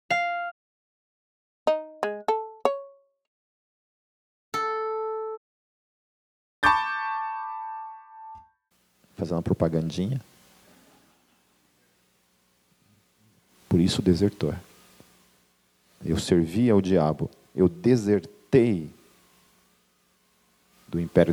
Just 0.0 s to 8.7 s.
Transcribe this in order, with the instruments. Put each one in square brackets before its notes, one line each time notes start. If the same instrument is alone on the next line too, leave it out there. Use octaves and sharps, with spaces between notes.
[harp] F5
[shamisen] D#4
G#3
A4
C#5
[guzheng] A4
[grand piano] A5 B5 C#6 D6 G6 A6